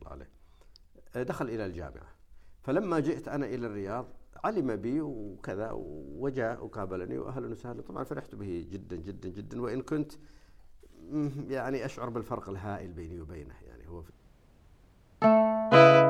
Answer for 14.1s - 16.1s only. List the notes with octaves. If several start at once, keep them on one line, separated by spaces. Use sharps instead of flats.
A3 A4
C#3 E4 B4 D#5